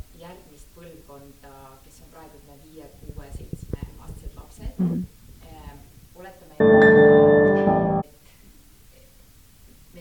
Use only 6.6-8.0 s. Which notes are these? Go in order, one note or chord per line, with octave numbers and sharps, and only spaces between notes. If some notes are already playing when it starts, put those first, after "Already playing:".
Already playing: A1 G2 D3 A3 A6
A1
A6
D3
G2
G3
A1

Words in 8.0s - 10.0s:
et me